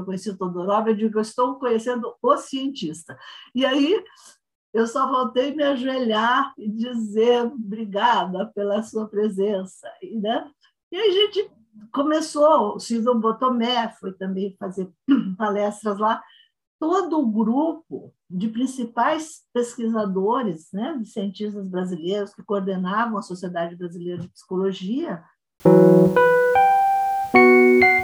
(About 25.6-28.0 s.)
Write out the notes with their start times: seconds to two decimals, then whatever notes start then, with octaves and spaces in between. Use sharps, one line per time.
25.65 E3 F#3
26.16 B4
26.55 G5
27.34 B3 F#4 C#7
27.82 F#5 C7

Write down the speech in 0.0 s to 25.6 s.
eu conheci o Todorov, eu digo, eu estou conhecendo o cientista. E aí eu só voltei me ajoelhar e dizer obrigada pela sua presença. E, né? e a gente começou, o Silvio Botomé foi também fazer palestras lá, todo o grupo de principais pesquisadores, né, de cientistas brasileiros que coordenavam a Sociedade Brasileira de Psicologia,